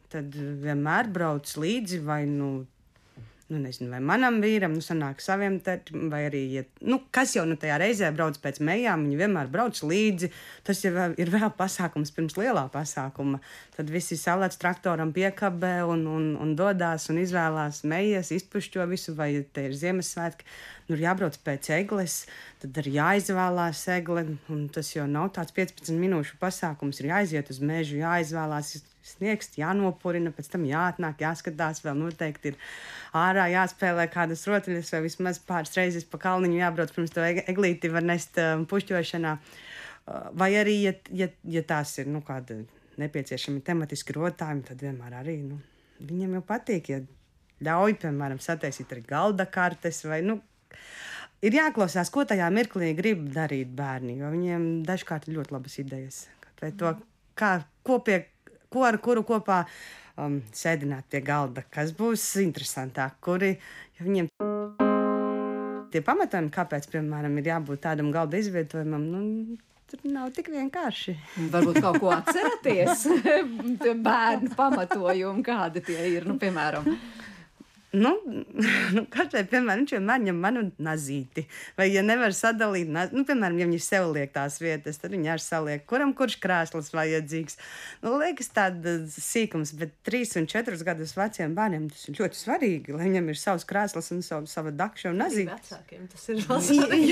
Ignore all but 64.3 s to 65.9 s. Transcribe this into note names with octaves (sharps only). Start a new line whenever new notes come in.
G#3
G#3 C4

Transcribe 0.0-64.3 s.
tad vienmēr brauc līdzi vai nu. Nu, nezinu, vai manam vīram, nu, sanāk saviem tētim, vai arī, ja, nu, kas jau nu tajā reizē brauc pēc mejām, viņi vienmēr brauc līdzi. Tas jau ir vēl pasākums pirms lielā pasākuma. Tad visi salēdz traktoram piekabē un, un, un dodās un izvēlās mejas, izpušķo visu, vai te ir Ziemassvētki. Nu, ir jābrauc pēc egles, tad ir jāizvēlās egle, un tas jau nav tāds 15 minūšu pasākums. Ir jāiziet uz mežu, jāizvēlās sniegs, jānopurina, pēc tam jāatnāk, jāskatās, vēl noteikti ir ārā jāspēlē kādas rotaļas, vai vismaz pāris reizes pa kalniņu jābrauc pirms to eglīti var nest um, pušķošanā. Uh, vai arī, ja, ja, ja tās ir nu, kāda nepieciešami tematiski rotājumi, tad vienmēr arī nu, viņiem jau patīk, ja ļauj, piemēram, sataisīt arī galda kartes vai, nu, ir jāklausās, ko tajā mirklī grib darīt bērni, jo viņiem dažkārt ir ļoti labas idejas. Vai to, kā, ko pie ko ar kuru kopā um, sēdināt pie galda, kas būs interesantāk, kuri viņiem